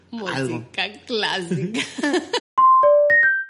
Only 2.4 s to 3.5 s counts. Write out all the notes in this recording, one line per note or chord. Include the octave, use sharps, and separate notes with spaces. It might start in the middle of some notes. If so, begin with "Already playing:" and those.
C6
D5
A#6
G6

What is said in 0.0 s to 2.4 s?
Algo. Música clásica.